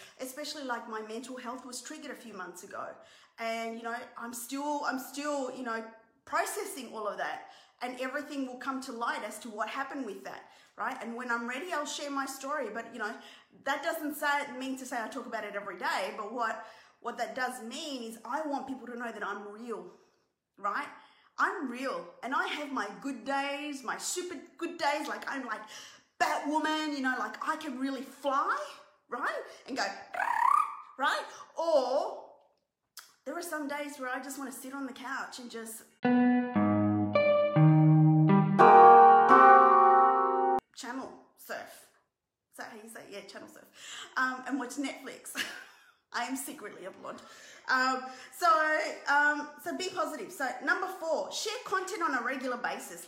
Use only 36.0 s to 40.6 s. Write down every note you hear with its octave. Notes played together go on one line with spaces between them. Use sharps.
B3
G#2
D5
D#3
G3
G#3 A#3 F#4 G5
C4 F#4 G4